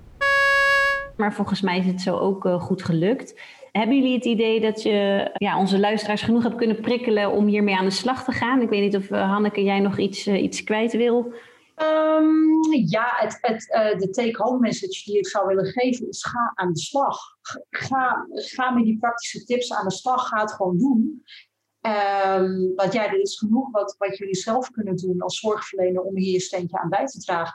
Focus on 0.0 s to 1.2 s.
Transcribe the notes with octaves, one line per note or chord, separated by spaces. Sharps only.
C#5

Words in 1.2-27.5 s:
Maar volgens mij is het zo ook goed gelukt. Hebben jullie het idee dat je ja, onze luisteraars genoeg hebt kunnen prikkelen om hiermee aan de slag te gaan? Ik weet niet of Hanneke, jij nog iets, iets kwijt wil. Um, ja, het, het, uh, de take-home message die ik zou willen geven is ga aan de slag. Ga, ga met die praktische tips aan de slag. Ga het gewoon doen. Um, want ja, er is genoeg wat, wat jullie zelf kunnen doen als zorgverlener om hier je steentje aan bij te dragen.